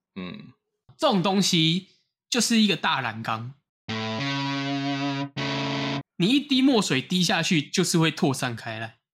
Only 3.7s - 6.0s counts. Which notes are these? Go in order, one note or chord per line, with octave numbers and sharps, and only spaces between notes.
A2
C#3
C#3 A3